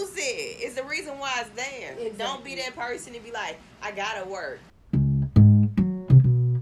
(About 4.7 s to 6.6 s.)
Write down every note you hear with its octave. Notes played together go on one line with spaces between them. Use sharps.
C#2
G#2
F#3
C3
B2